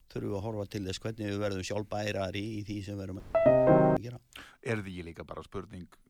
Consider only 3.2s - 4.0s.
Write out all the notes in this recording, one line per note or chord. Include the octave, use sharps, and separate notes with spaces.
E5
C3 D#5
D#3 F#3 C4 C5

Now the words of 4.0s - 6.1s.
að gera. Er því líka bara spurning